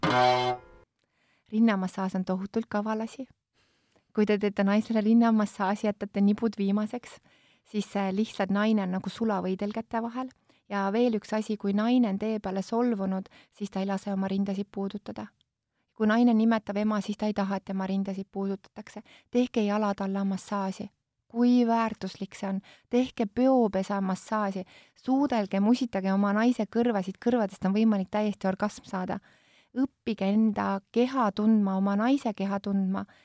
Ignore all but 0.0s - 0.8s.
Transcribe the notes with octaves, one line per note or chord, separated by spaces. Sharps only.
F2 G#2 B2